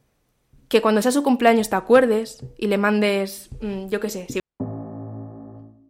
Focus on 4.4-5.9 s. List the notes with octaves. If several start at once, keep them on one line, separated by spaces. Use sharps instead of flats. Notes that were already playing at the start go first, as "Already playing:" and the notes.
A1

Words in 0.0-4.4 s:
que cuando sea su cumpleaños te acuerdes y le mandes, mm, yo qué sé, si